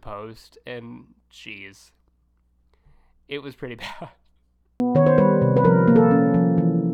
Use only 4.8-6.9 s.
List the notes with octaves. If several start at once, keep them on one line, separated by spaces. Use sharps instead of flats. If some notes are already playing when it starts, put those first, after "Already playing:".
Already playing: B3
D#3 C#5
C5
G3 B4
C3
B4
F3 A#4
A#3
A4
C#4
F3
E3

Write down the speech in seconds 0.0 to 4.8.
post, and jeez, it was pretty